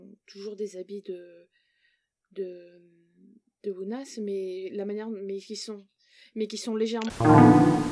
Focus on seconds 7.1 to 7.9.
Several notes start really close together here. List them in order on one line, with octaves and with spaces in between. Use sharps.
A#2 D#3 F3 D3 B3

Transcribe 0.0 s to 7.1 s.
toujours des habits de de de mais la manière mais qui sont mais qui sont légèrement.